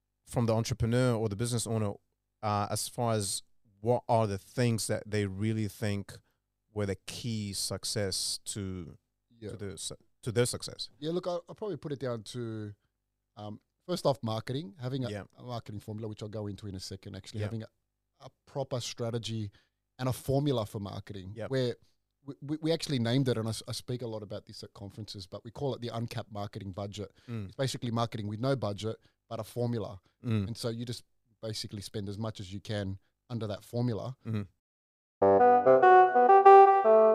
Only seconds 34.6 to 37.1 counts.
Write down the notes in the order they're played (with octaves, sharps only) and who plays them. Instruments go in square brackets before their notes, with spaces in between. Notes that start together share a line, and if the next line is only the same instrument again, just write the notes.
[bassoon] G2
B3
C3
F#4
B3
G4
G4
G4
A3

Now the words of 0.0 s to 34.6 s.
from the entrepreneur or the business owner uh, as far as what are the things that they really think were the key success to Yeah. to the to their success. Yeah, look, I'll, I'll probably put it down to um, first off, marketing, having a, Yeah. a marketing formula, which I'll go into in a second, actually, Yeah. having a, a proper strategy and a formula for marketing Yep. where we, we, actually named it, and I speak a lot about this at conferences, but we call it the uncapped marketing budget. Mm, It's basically marketing with no budget, but a formula. mm, And so you just basically spend as much as you can under that formula. Mhm.